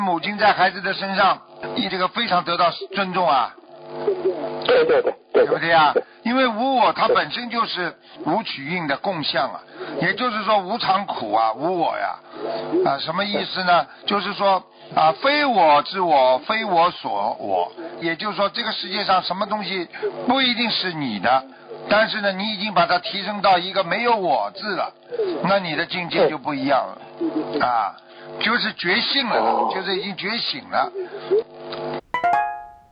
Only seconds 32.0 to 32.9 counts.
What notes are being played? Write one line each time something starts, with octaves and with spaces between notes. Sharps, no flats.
B5
F5
G#5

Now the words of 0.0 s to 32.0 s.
母亲在孩子的身上，你这个非常得到尊重啊。对对对对对。不对啊？因为无我它本身就是无取运的共相啊，也就是说无常苦啊，无我呀，啊，什么意思呢？就是说啊，非我之我，非我所我，也就是说这个世界上什么东西不一定是你的，但是呢，你已经把它提升到一个没有我字了，那你的境界就不一样了。啊，就是觉醒了，就是已经觉醒了。